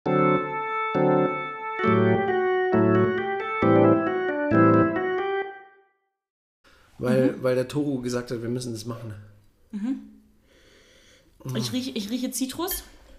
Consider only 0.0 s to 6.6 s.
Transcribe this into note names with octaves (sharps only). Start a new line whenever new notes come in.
D3 F#3 C4 A4
D3 F#3 C4
F#4
A2 F#3 A3 G4
F#4
A2 F#3 A3 E4
F#4
G4
A4
A2 E3 G3 C4 G4
D4
E4
F#4
D4
A2 E3 G3 C4 E4
E4
F#4
G4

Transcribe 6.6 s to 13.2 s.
weil, weil der Toro gesagt hat, wir müssen das machen. Ich rieche, ich rieche Zitrus.